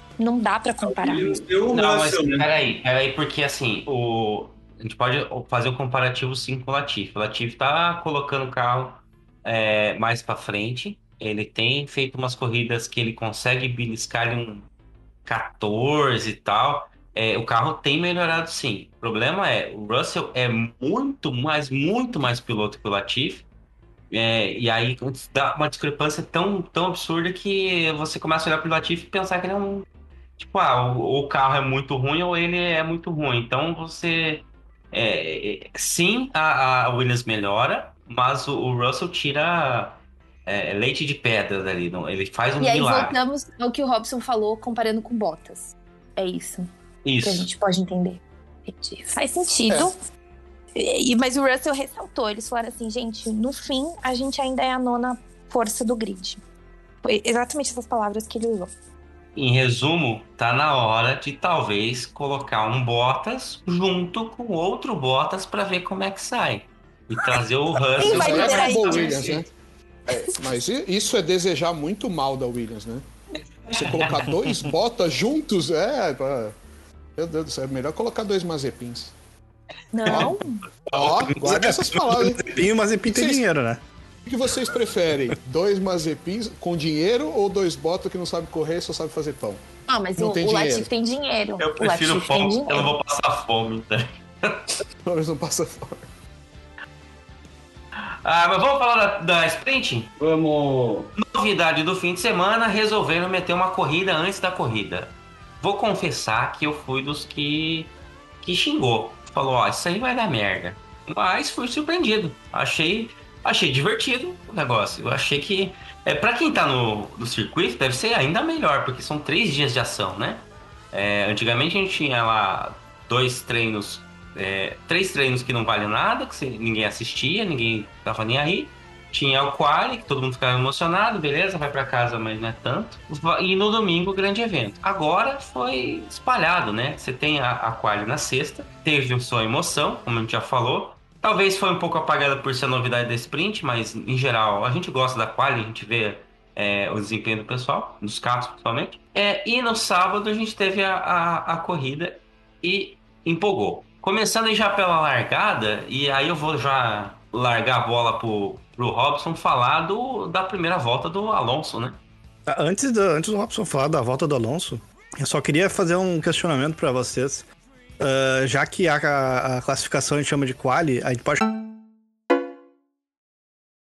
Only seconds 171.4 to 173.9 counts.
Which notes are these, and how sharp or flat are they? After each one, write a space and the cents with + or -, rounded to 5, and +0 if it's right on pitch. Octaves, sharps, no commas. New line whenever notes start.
A3 +0 G5 -20 E6 +20
C#4 +20 F4 -5 B4 +10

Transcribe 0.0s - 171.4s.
Não dá pra comparar. O Não, mas peraí, peraí, porque assim, o... a gente pode fazer um comparativo sim com o Latifi. O Latifi tá colocando o carro é, mais pra frente. Ele tem feito umas corridas que ele consegue beliscar ali um 14 e tal. É, o carro tem melhorado sim. O problema é, o Russell é muito mais, muito mais piloto que o Latifi. É, e aí dá uma discrepância tão, tão absurda que você começa a olhar pro Latifi e pensar que ele é um tipo, ah, o, o carro é muito ruim ou ele é muito ruim. Então você. é, é, sim, a, a Williams melhora, mas o, o Russell tira é, leite de pedra dali. não- Ele faz um E aí milagre. voltamos ao que o Robson falou comparando com Bottas. É isso que a Isso. gente pode entender. Faz sentido. E- mas o Russell ressaltou, eles falaram assim, gente, no fim, a gente ainda é a nona força do grid. Foi exatamente essas palavras que ele usou. Em resumo, tá na hora de talvez colocar um Bottas junto com outro Bottas para ver como é que sai. E trazer o Russell. Vai Mas liderar isso? o Williams, né? É, mas isso é desejar muito mal da Williams, né? Você colocar dois botas juntos, é. Meu Deus do céu, é melhor colocar dois mazepins. Não. Ó, guarda essas palavras. Mazepin, o Mazepin tem Vocês- dinheiro, né? O que vocês preferem? Dois mazepins com dinheiro ou dois botas que não sabem correr e só sabem fazer pão? Ah, mas Não o, tem o. Latif tem dinheiro. Eu prefiro fome, eu não vou passar fome. Tá? Talvez não passa fome. Ah, mas vamos falar da, da sprint? Vamos. Novidade do fim de semana, resolveram meter uma corrida antes da corrida. Vou confessar que eu fui dos que, que xingou. Falou, ó, isso aí vai dar merda. Mas fui surpreendido. Achei, achei divertido o negócio. Eu achei que, é, para quem tá no, no circuito, deve ser ainda melhor, porque são três dias de ação, né? É, antigamente a gente tinha lá dois treinos, é, três treinos que não valem nada, que ninguém assistia, ninguém tava nem aí. Tinha o quali, que todo mundo ficava emocionado, beleza, vai pra casa, mas não é tanto. E no domingo, o grande evento. Agora foi espalhado, né? Você tem a, a quali na sexta, teve sua emoção, como a gente já falou. Talvez foi um pouco apagada por ser novidade da sprint, mas em geral a gente gosta da quali, a gente vê é, o desempenho do pessoal, dos carros principalmente. É, e no sábado a gente teve a, a, a corrida e empolgou. Começando já pela largada, e aí eu vou já largar a bola pro, pro Robson falar do, da primeira volta do Alonso, né? Ah, Antes do, antes do Robson falar da volta do Alonso, eu só queria fazer um questionamento pra vocês. Ah, já que a, a- a classificação a gente chama de quali, a gente pode